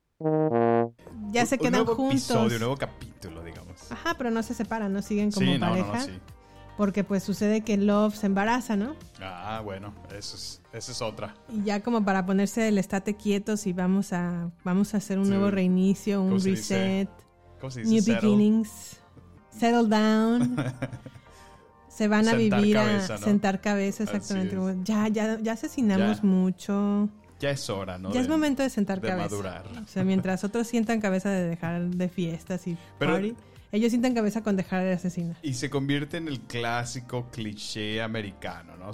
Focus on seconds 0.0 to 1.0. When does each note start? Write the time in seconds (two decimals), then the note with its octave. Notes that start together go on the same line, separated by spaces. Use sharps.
0.22 D#3
0.51 A#2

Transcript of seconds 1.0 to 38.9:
ya se Un- quedan un nuevo juntos. episodio, un nuevo capítulo, digamos. Ajá, pero no se separan, no siguen como sí, no, no, pareja. no, sí. Porque pues sucede que Love se embaraza, ¿no? Ah, bueno, eso es, esa es otra. Y ya como para ponerse el estate quietos y vamos a, vamos a hacer un Sí. nuevo reinicio, un ¿Cómo se dice? reset. ¿Cómo se dice? New Settle. beginnings. Settle down. Se van a vivir cabeza, a ¿no? sentar cabeza, exactamente. Ya, ya, ya asesinamos Ya. mucho. Ya es hora, ¿no? ya es momento de sentar de cabeza. madurar. O sea, mientras otros sientan cabeza de dejar de fiestas y Pero- party, ellos sientan cabeza con dejar de asesinar. Y se convierte en el clásico cliché americano, ¿no?